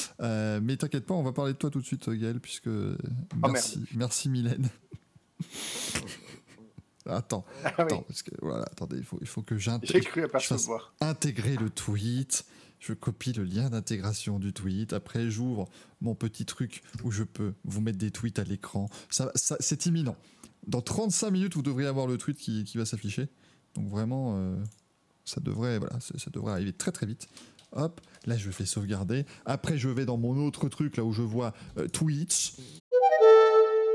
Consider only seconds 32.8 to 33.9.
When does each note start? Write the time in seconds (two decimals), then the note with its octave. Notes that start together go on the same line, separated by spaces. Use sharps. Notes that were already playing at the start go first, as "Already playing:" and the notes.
32.92 B4
33.01 G5
33.11 D#5
33.20 A4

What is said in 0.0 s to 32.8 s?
Euh, mais t'inquiète pas, on va parler de toi tout de suite, Gaël, puisque. Ah, Merci, merci Mylène. Attends, Ah oui, attends, parce que voilà, attendez, il faut, il faut que j'intègre. intégrer le tweet. Je copie le lien d'intégration du tweet. Après, j'ouvre mon petit truc où je peux vous mettre des tweets à l'écran. Ça, ça- c'est imminent. Dans 35 minutes, vous devriez avoir le tweet qui, qui va s'afficher. Donc vraiment, euh, ça devrait, voilà, ça, ça devrait arriver très très vite. Hop, là je fais sauvegarder. Après, je vais dans mon autre truc là où je vois euh, tweets.